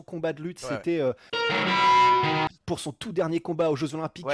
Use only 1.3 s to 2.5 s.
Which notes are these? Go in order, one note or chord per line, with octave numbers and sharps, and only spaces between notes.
A#4
D#3 F#3
F#4 B5
D#3